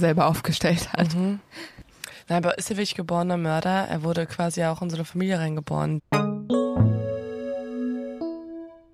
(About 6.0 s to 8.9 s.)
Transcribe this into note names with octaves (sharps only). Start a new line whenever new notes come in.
D3 G#3 D#6
B3 A4 C#5
F2 A2
E4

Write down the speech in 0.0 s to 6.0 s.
selber aufgestellt hat. Na, aber ist er wirklich geborener Mörder? Er wurde quasi auch in so eine Familie reingeboren,